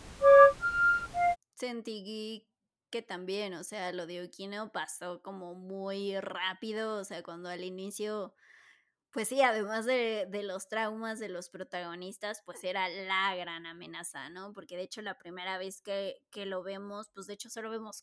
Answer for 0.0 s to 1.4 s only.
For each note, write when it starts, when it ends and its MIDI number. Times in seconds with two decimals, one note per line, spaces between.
0.21 0.45 73
0.21 0.45 86
0.61 1.00 89
1.14 1.29 77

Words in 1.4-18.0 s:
sentí que también, o sea, lo de Okino pasó como muy rápido, o sea, cuando al inicio pues sí, además de, los traumas de los protagonistas, pues era la gran amenaza, ¿no? Porque de hecho la primera vez que, que, lo vemos, pues de hecho solo vemos